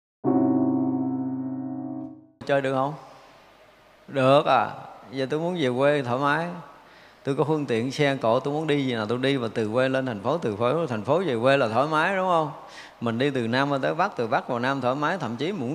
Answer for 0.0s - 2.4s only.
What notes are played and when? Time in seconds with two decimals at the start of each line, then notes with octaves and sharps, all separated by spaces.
0.24 G#2 C3 C4 C#4 E4 F#4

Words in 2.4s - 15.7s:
chơi được không? Được à. Giờ tôi muốn về quê thoải mái. Tôi có phương tiện xe cộ tôi muốn đi gì nào tôi đi và từ quê lên thành phố, từ phố, thành phố về quê là thoải mái, đúng không? Mình đi từ nam tới bắc, từ bắc vào nam thoải mái, thậm chí muốn